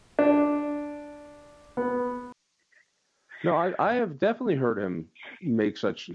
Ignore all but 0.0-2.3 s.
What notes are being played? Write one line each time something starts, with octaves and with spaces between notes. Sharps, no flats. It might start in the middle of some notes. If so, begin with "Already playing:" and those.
D4
B3